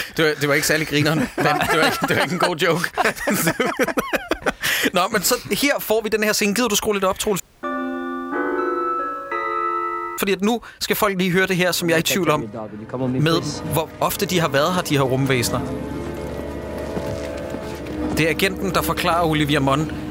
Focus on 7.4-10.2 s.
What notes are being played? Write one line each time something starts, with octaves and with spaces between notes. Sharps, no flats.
C4 F4 D5 D6
C#4 D4 F4 F#4 A4 B4
E6
C#5
F4 A4 A#5 D#6 E6 B6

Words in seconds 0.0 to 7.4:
det, var, det var ikke særlig grineren, men det var ikke, det var ikke en god joke. Nå, men så her får vi den her scene. Gider du skrue lidt op, Troels?